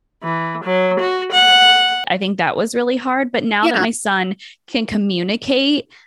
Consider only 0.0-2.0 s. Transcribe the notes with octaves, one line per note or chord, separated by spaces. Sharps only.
E3
F#3
F#4
F#5